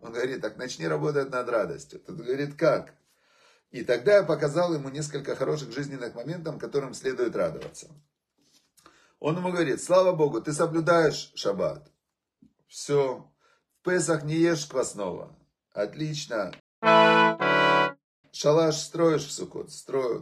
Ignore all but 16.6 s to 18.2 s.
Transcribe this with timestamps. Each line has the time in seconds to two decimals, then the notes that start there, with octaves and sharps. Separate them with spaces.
16.83 E3 A3 E4 B4
17.39 D3 F#3 C#4 E4 B4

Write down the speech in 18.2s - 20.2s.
Шалаш строишь в Сукот? Строю.